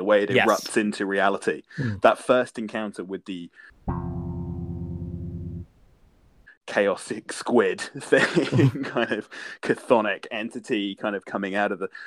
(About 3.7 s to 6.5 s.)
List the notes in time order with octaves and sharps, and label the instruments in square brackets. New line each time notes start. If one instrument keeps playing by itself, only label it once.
[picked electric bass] G1 E2 C3 F3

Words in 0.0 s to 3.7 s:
The way it Yes. erupts into reality. Hmm. That first encounter with the